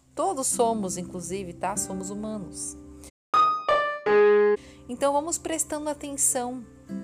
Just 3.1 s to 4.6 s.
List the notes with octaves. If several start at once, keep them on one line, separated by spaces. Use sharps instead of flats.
D#6
D5
G#3